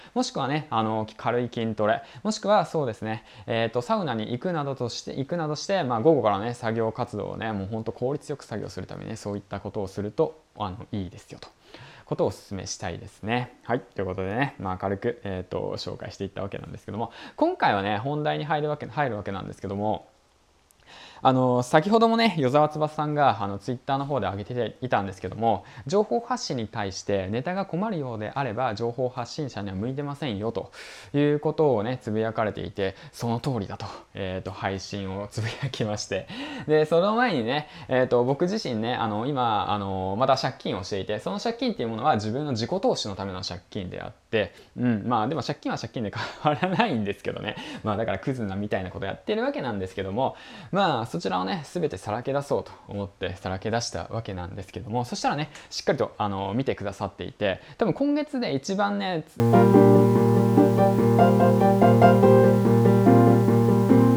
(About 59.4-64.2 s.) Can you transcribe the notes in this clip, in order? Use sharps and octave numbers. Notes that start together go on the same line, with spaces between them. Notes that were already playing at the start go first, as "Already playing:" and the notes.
Already playing: A#2
G3 F4 A#4
A#2 D4 G4
G3
A#2
G3
A#2 D4 G4
G3 D5 G5
A#2
G3 C5 F5
A#2 C5 F5
G3 D5 G5
A#2 C5 F5
G3 C5 F5
A#2 G4 C5
G3
A#2
G3
A#2 C4 F4
G3
A#2
G3
A#2 C4